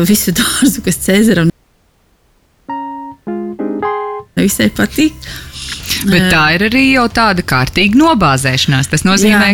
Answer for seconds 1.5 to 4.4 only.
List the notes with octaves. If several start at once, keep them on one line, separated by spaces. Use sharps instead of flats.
C#4 A#5
G#3 F4
G#3 C4 D4 D#4 G4 G#4
G#4 G5 C6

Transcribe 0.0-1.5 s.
visu dārzu, kas Cēzaram